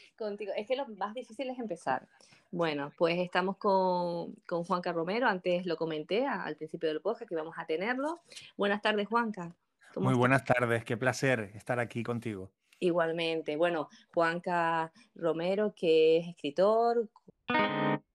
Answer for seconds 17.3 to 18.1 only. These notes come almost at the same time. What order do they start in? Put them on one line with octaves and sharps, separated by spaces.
B3 D#4 G#3 C4 D3